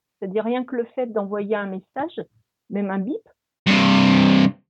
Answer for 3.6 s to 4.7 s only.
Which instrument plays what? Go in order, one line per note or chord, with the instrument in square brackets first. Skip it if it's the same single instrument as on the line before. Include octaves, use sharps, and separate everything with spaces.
[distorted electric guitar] G2 C3